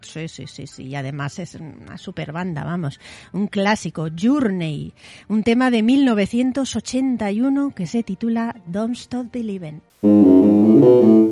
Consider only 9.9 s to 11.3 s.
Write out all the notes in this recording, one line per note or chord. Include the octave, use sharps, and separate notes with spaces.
G#2
F#2
G#2
A2
C#3
B2
A2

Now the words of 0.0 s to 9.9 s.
Sí, sí, sí, sí. Y además es una super banda, vamos. Un clásico, Journey. Un tema de 1981 que se titula Don't Stop Believing.